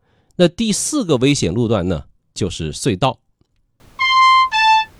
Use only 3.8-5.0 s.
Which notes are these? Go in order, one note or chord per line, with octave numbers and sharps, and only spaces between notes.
C6
A5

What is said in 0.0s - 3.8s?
那第四个危险路段呢就是隧道。